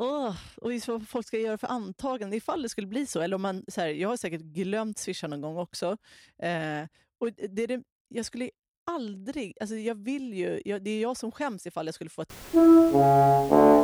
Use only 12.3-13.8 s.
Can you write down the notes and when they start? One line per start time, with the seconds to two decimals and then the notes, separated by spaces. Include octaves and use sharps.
12.54 E4
12.93 C#3
13.50 D2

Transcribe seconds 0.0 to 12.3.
oh, och vad folk ska göra för antaganden ifall det skulle bli så. Eller om man, så här, jag har säkert glömt swisha någon gång också. Eh, och det, det, jag skulle aldrig... Alltså jag vill ju, jag, det är jag som skäms ifall jag skulle få ett